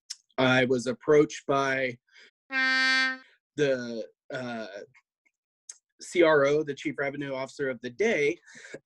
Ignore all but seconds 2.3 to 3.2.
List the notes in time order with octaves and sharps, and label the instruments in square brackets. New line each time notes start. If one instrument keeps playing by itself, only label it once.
[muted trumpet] C4